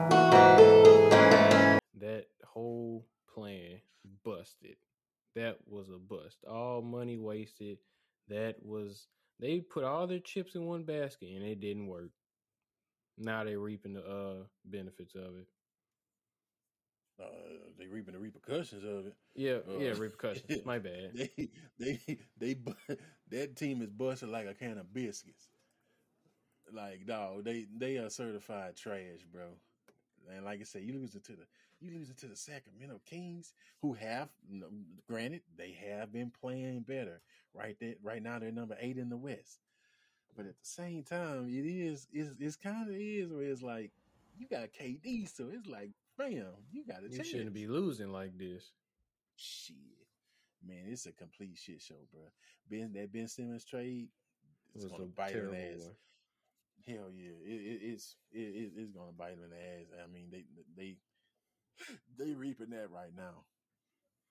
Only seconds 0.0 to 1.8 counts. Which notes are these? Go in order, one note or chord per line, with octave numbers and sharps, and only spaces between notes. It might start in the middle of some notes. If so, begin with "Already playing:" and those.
Already playing: G#2 E3
F#4
G#2 E3 F#4
A4
G#4
G#2 E3 C#4
A3
C#4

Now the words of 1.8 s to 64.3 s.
that whole plan busted. That was a bust. All money wasted. That was they put all their chips in one basket and it didn't work. Now they reaping the uh benefits of it. Uh, they reaping the repercussions of it. Yeah, Uh, yeah, repercussions. My bad. They, they, they, that team is busted like a can of biscuits. Like, dog, they, they are certified trash, bro. And like I said, you losing to the, you losing to the Sacramento Kings, who have, granted, they have been playing better. Right there, right now they're number eight in the West. But at the same time, it is, it's, it's kind of is where it's like, you got KD, so it's like, bam, you got a You chance. shouldn't be losing like this. Shit, man, it's a complete shit show, bro. Ben that Ben Simmons trade It is was gonna a bite in the terrible ass. one. Hell yeah, it, it, it's it, it, it's gonna bite them in the ass. I mean, they they they reaping that right now.